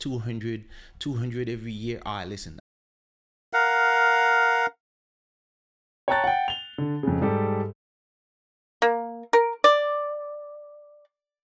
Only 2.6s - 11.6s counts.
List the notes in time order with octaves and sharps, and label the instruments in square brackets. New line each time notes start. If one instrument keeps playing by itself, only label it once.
[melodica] A#4 F5 F#5
[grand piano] C#5 G5 A5 A#5 F#6 A6
F#5 G5
F7 G7
D3
F2 C#3
G#2 G3 G4 A4
[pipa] A#3
A#4
D5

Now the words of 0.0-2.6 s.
200, 200 every year. All right, listen,